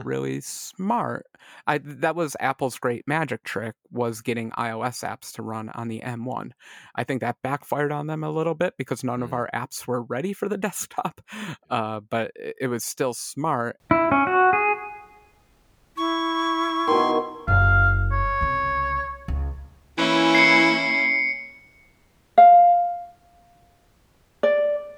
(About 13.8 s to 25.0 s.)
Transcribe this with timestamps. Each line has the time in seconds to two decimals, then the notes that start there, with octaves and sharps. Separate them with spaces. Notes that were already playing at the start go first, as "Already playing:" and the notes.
13.91 E4
14.12 C#4
14.27 F#4
14.53 G#4
15.97 E4 C#6
16.87 B2 D#3 C6
17.48 F#1 F5
18.12 C#5
18.41 C2 C#3
19.28 C#2
19.98 E3 A#3 C#4 E4
20.35 C7 C#7
22.38 F5
24.43 D5